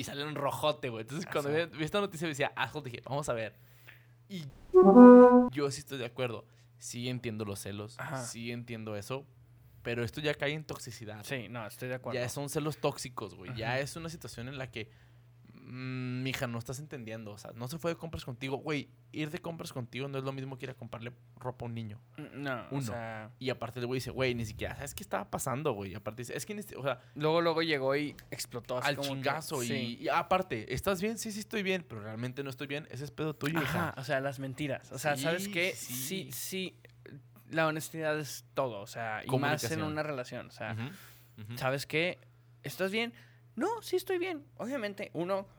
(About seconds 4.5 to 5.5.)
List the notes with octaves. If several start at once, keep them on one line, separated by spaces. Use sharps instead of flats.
F#4
G3
B3